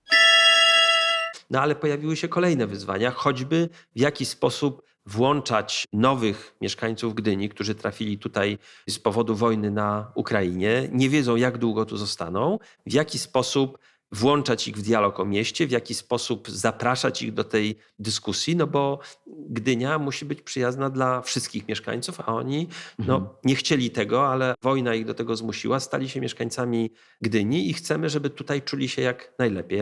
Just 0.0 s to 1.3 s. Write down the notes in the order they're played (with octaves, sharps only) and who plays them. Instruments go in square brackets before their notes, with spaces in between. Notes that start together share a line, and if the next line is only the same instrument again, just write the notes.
[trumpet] E5 [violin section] G#6 [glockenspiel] A6 B6 [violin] F7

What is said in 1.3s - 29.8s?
no ale pojawiły się kolejne wyzwania, choćby w jaki sposób włączać nowych mieszkańców Gdyni, którzy trafili tutaj z powodu wojny na Ukrainie, nie wiedzą jak długo tu zostaną, w jaki sposób włączać ich w dialog o mieście, w jaki sposób zapraszać ich do tej dyskusji, no bo Gdynia musi być przyjazna dla wszystkich mieszkańców, a oni no, mhm. nie chcieli tego, ale wojna ich do tego zmusiła, stali się mieszkańcami Gdyni i chcemy, żeby tutaj czuli się jak najlepiej.